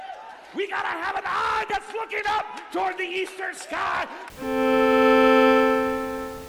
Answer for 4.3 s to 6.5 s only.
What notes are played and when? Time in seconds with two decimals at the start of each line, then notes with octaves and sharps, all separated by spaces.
4.43 C4 A4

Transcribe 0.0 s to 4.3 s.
We got to have an eye that's looking up toward the eastern sky.